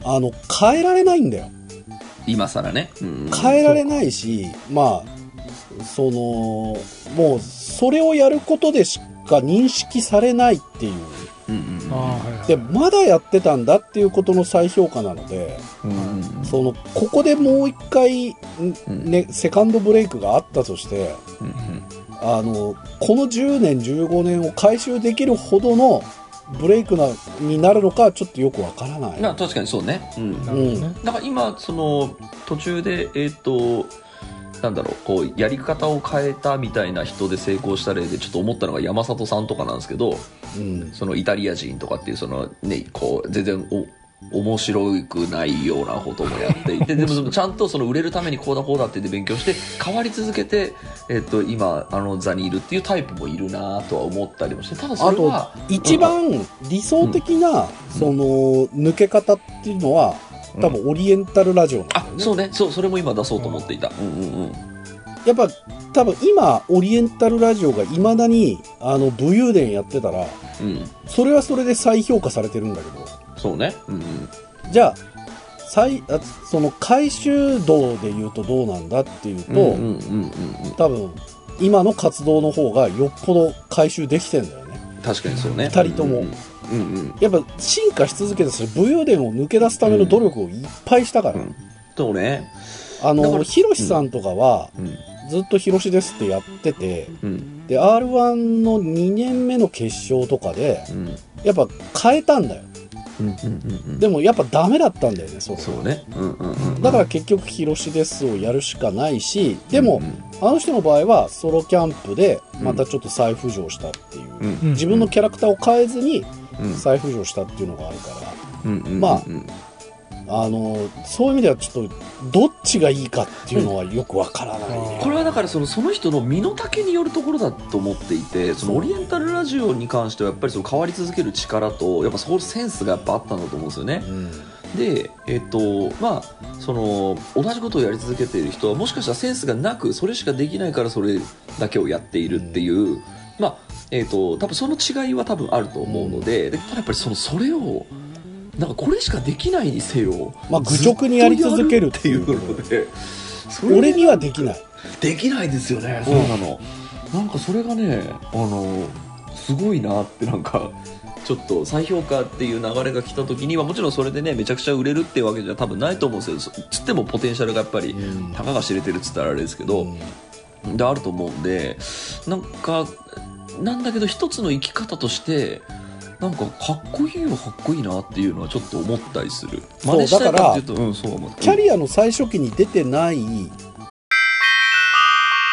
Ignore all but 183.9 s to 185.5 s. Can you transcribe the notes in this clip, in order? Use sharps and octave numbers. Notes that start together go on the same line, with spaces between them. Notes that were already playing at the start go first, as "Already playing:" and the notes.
E6 G6 B6 C7 D7
C#6 G6 A#6 B6 D#7 G7
G6 D7
F#6 E7
D6 D#6 F7 G7
C#6